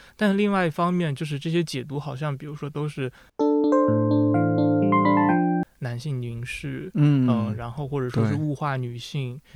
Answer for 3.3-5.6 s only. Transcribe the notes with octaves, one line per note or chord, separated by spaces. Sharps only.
D4 A4
D4
C5
A2
D4
E3 F5
D4
G3
C6
D4 B5
A5
F3 G5